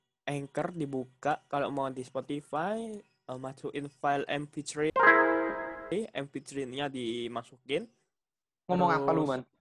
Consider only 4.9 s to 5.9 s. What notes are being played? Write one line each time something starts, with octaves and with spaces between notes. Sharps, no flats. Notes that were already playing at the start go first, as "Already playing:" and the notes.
E4 G#4 A#4 C5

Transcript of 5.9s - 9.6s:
MP3-nya dimasukin. Ngomong apa lu, Terus- man?